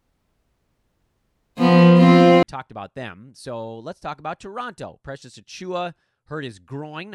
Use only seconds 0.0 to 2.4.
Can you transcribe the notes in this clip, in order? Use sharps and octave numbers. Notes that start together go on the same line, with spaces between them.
F3 B3
C4 F4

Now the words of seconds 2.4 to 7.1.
talked about them. So let's talk about Toronto. Precious Achiuwa hurt his groin.